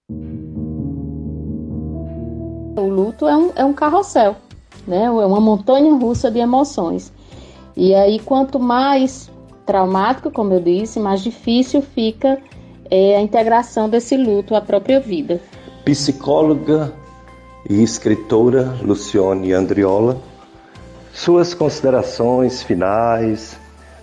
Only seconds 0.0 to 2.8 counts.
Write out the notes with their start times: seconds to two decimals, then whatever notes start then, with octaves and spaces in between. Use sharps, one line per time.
0.09 D#2
0.33 D#2
0.55 D#2
0.78 C#3
1.02 D#2
1.25 D#2
1.47 D#2
1.70 D#2
1.94 E4
2.17 A#2
2.39 E4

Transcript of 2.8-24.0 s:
O luto é um, é um carrossel, né? É uma montanha russa de emoções. E aí, quanto mais traumático, como eu disse, mais difícil fica é, a integração desse luto à própria vida. Psicóloga e escritora Lucione Andriola, suas considerações finais